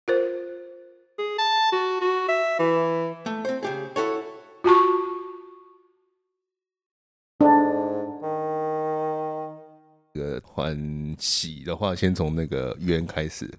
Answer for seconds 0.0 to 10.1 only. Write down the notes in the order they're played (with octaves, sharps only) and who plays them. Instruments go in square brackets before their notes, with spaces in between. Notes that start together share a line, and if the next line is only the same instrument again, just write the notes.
[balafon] F4 A#4 C5
[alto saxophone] G#4
A5
F#4
F#4
E5
E3
[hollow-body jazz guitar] A3
C4 C5
C#3 G4 G#4
E4 F#4 A4 C#5
[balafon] F4 F#4 A5 C#6
[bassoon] G#2 [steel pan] D4
[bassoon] D#3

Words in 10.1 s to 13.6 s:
这个欢喜的话，先从那个冤开始。